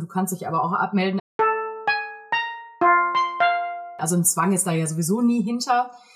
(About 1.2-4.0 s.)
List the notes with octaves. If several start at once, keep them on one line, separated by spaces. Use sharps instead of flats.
A4
G#5
A#5
F4
C6
F5